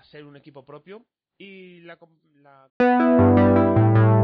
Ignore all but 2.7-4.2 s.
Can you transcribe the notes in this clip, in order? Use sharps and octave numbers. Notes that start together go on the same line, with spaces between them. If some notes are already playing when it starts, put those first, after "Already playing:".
B3
E4
G2
G3
E4
A2
A2